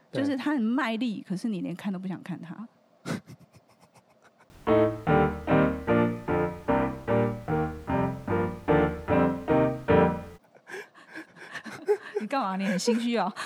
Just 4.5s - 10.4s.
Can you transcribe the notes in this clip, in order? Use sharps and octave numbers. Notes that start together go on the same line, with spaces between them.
A2 A3 D#4
D#2 D3 G3
D#2 D#3 G3 C4 D#4
A#2 F3 A#3 D4
F2 D3 F3
C2 C3 G3 A#3 D4
A#2 G3 A#3 D4
D#2 D#3 A#3
F2 C3 G3
G2 F3 A#3
D#2 D3 F3 A#3 D4
F2 D3 G3 C4
C3 D#3 A#3 D#4
F2 D3 G3 A#3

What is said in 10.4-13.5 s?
你干嘛？你很心虚哦？